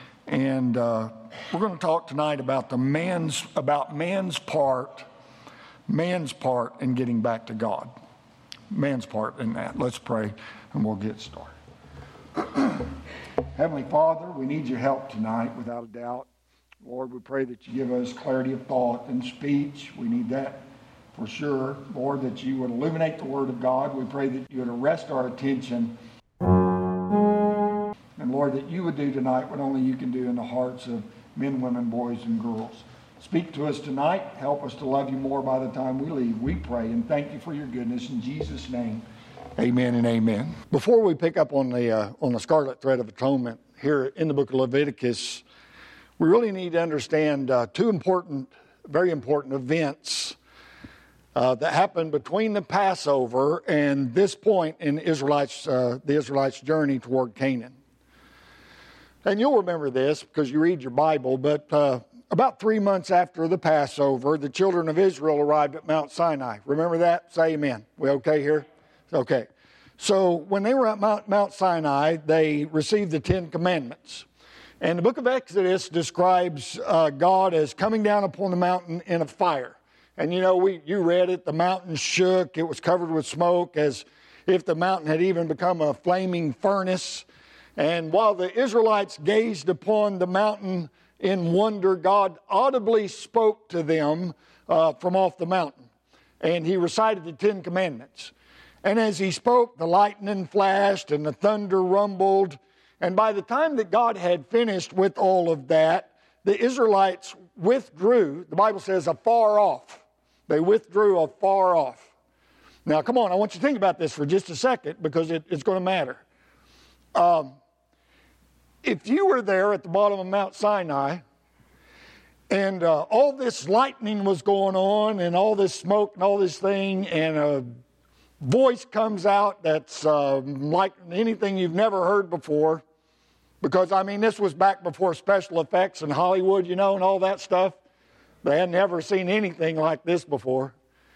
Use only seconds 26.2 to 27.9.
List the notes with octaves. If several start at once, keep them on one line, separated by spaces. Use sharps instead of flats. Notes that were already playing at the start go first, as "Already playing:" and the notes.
F#2
G#3